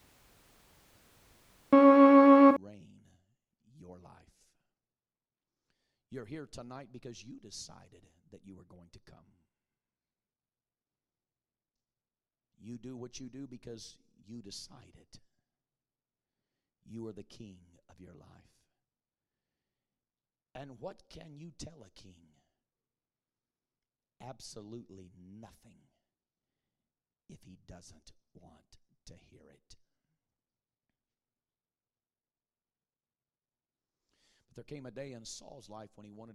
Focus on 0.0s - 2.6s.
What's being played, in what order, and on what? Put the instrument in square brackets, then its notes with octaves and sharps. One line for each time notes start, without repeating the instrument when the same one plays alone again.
[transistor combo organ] C#4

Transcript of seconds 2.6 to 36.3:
reign your life. You're here tonight because you decided that you were going to come. You do what you do because you decided. You are the king of your life. And what can you tell a king? Absolutely nothing if he doesn't want to hear it. There came a day in Saul's life when he wanted